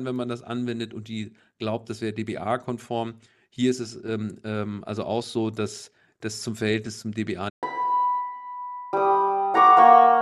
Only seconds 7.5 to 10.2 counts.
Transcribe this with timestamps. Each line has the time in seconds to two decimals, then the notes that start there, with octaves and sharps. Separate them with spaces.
7.63 B5
8.93 G3 D#6
9.54 F#5 A#5 C#6 D6
9.77 A#3 C#6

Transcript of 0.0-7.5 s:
wenn man das anwendet und die glaubt, das wäre DBA-konform. Hier ist es ähm, ähm, also auch so, dass dass zum Verhältnis zum DBA